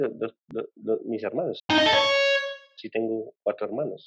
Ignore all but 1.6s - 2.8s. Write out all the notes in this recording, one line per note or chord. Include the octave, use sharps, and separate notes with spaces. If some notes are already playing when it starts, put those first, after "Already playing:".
D#4
D#5
A4
C#5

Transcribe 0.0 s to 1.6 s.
los, los, mis hermanos,